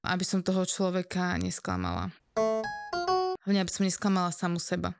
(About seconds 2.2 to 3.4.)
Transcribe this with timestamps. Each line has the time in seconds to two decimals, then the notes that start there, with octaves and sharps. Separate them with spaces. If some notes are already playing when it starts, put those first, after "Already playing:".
2.37 A3
2.64 G#5
2.93 F4
3.08 F#4